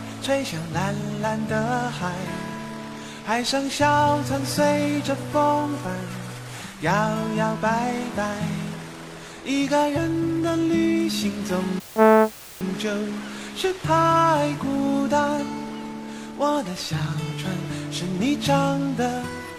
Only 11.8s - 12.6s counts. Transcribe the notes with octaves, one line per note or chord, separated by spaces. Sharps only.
A3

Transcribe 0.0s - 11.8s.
吹向蓝蓝的海，海上小船随着风帆摇摇摆摆。一个人的旅行终